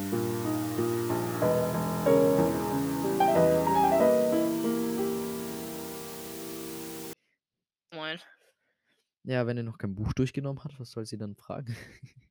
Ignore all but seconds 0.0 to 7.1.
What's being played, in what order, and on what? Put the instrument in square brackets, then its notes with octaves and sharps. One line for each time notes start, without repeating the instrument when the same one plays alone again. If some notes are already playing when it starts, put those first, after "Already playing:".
Already playing: [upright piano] G2
A#2
D#4
A#2
A#1
[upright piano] E1 [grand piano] B4 D#5
[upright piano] E1
[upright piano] C#3 [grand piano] A#4 C#5
[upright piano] E2
C#3
G3
[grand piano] G5
E5
[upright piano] E2 [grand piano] B4 D#5
[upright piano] G3 [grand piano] A#5
[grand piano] G#5
G5
E5
[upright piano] A#3 [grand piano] B4 D#5
[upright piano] E4
A#3
G4